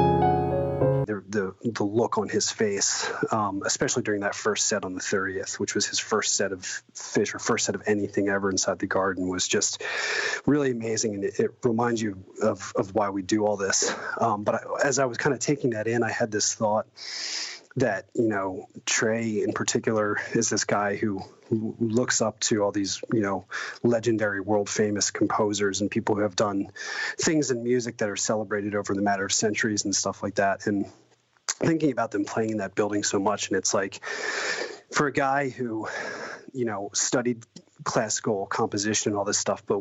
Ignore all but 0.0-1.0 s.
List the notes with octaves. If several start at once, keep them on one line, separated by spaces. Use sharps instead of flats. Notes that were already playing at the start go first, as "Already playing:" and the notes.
Already playing: F2 C#3 G#5
F#5
C#5
C#3 C5